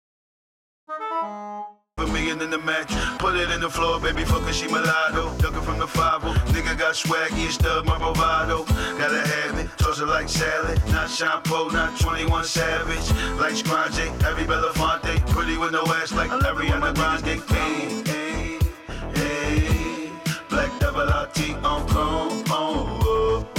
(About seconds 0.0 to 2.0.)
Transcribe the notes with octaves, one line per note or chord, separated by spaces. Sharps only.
D#4
A4
E4
G#3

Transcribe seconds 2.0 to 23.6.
a million in the mattress. Put it in the floor, baby, fucker, she mulatto. Ducking from the 5 Nigga got swaggy and stuff, my bravado. Gotta have it, toss it like salad. Not shampoo, not 21 Savage. Like Scrunge, every Belafonte. Pretty with no ass like Ariana Grande. Hey, hey. Double RT on chrome. Oh, oh,